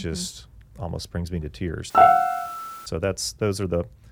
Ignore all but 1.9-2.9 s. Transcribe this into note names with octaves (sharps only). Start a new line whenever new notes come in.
F5 F#5 E6